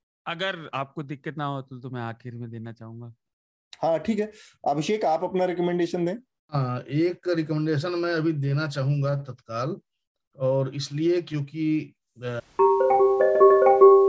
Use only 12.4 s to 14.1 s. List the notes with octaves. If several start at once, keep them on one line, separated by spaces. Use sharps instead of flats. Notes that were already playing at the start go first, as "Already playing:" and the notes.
G4 A#5
C5
G5
G4
C5 D#5
D#5
G4
D#5
C5 G5
G4